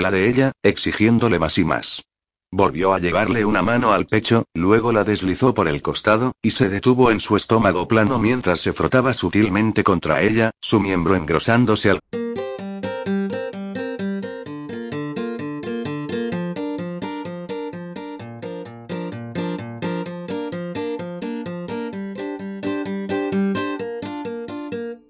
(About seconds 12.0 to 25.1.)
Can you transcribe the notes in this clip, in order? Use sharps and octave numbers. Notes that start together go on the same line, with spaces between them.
A#3
G4 C5
G3
C4 A#4
G3
C4 A#4
G3
C4 A#4
G3
C4 A#4
D3
A#3 F4
D3
A#3 F4
D3
A#3 F4
D3
A#3 F4
F3
D4 A#4
F3
D4 A#4
F3
D4 A#4
F3
D4 A#4
A#2
F3 D4 A#4
A#2
F3 D4 A#4
A#2
F3 D4 A#4
A#2
F3 D4 A#4
F3
A#3 D4 A#4
F3
A#3 D4 A#4
F3
A#3 D4 A#4
F3
A#3 D4 A#4
G3
D4 G4 C5
G3
D4 G4 C5
G3
D4 G4 C5
G3
D4 G4 C5
A#3
D4 F4
A#3
D4 F4
A#3